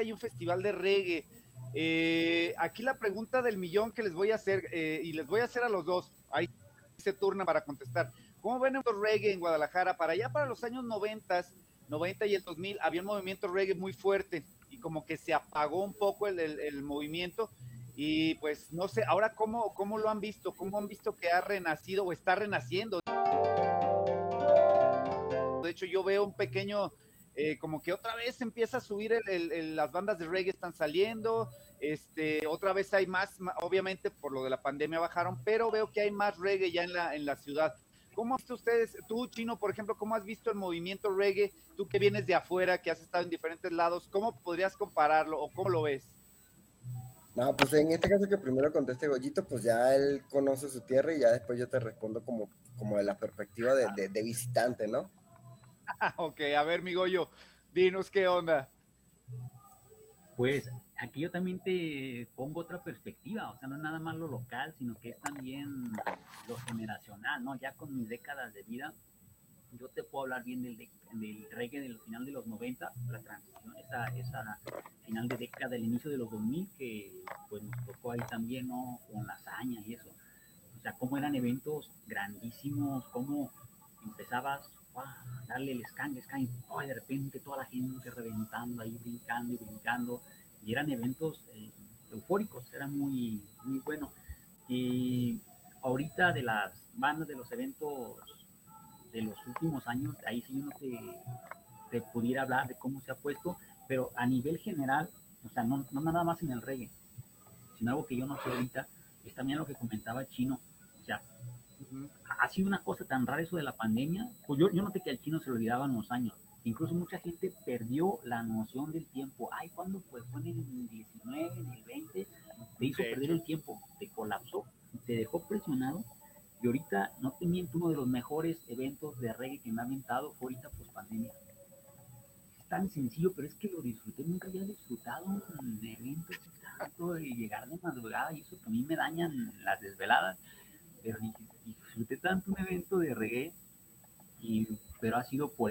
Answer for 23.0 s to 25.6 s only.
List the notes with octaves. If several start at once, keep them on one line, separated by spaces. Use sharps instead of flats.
A#3 G4
A4
G2
G4
F3
G4
G2
F3
A#3
D4
E4
G3 F4
E4
F4
C3
G4
F2
A4
C3 C5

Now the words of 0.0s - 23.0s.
Hay un festival de reggae. Eh, aquí la pregunta del millón que les voy a hacer, eh, y les voy a hacer a los dos, ahí se turna para contestar. ¿Cómo ven el reggae en Guadalajara? Para allá, para los años noventas, 90 y el 2000 había un movimiento reggae muy fuerte y como que se apagó un poco el, el, movimiento y pues no sé, ahora cómo, cómo lo han visto, cómo han visto que ha renacido o está renaciendo,